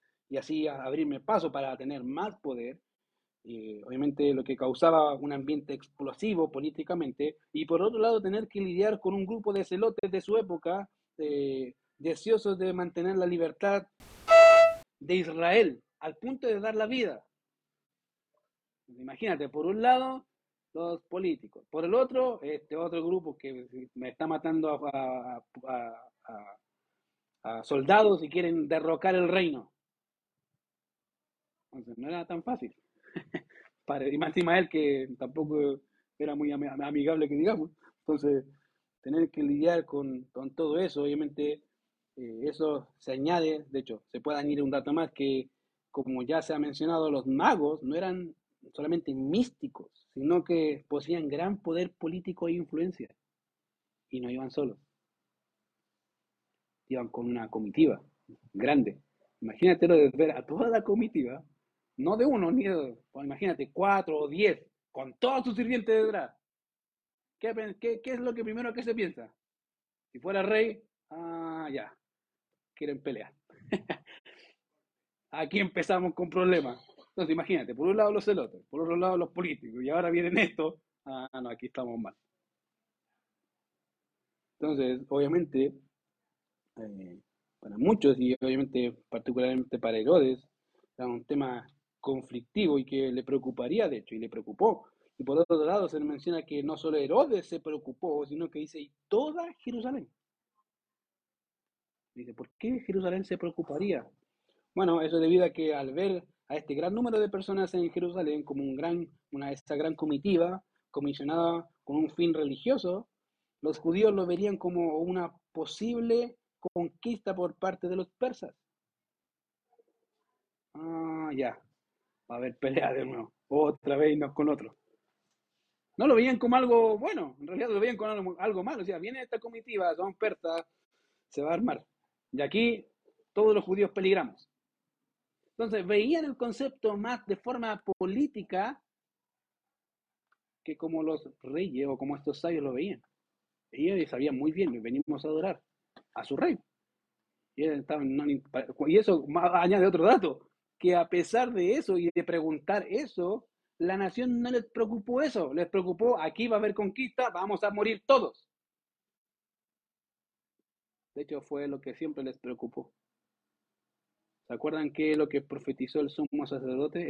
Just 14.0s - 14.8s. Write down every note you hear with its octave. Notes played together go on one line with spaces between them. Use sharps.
E5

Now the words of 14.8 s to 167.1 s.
de Israel, al punto de dar la vida. Imagínate, por un lado, los políticos, por el otro, este otro grupo que me está matando a, soldados y quieren derrocar el reino. Entonces, no era tan fácil. Para, y más encima él que tampoco era muy amigable que digamos. Entonces, tener que lidiar con, todo eso, obviamente, eh, eso se añade, de hecho, se puede añadir un dato más que, como ya se ha mencionado, los magos no eran solamente místicos, sino que poseían gran poder político e influencia. Y no iban solos. Iban con una comitiva grande. Imagínate lo de ver a toda la comitiva, no de uno ni de dos, pues imagínate, cuatro o diez, con todos sus sirvientes detrás. ¿Qué, es lo que primero que se piensa? Si fuera rey, ah, ya, quieren pelear. Aquí empezamos con problemas. Entonces, imagínate, por un lado los celotes, por otro lado los políticos, y ahora vienen esto, ah, no, aquí estamos mal. Entonces, obviamente, eh, para muchos, y obviamente particularmente para Herodes, era un tema conflictivo y que le preocuparía, de hecho, y le preocupó. Y por otro lado, se menciona que no solo Herodes se preocupó, sino que dice, y toda Jerusalén. Dice, ¿por qué Jerusalén se preocuparía? Bueno, eso debido a que al ver a este gran número de personas en Jerusalén como un gran, una, esta gran comitiva comisionada con un fin religioso, los judíos lo verían como una posible conquista por parte de los persas. Ah, ya, va a haber pelea de nuevo, otra vez unos con otros. No lo veían como algo bueno, en realidad lo veían como algo, algo malo. O sea, viene esta comitiva, son persas, se va a armar. Y aquí todos los judíos peligramos. Entonces, veían el concepto más de forma política que como los reyes o como estos sabios lo veían. Ellos sabían muy bien, venimos a adorar a su rey. Y, y eso añade otro dato, que a pesar de eso y de preguntar eso, la nación no les preocupó eso, les preocupó, aquí va a haber conquista, vamos a morir todos. De hecho, fue lo que siempre les preocupó. ¿Se acuerdan que lo que profetizó el sumo sacerdote?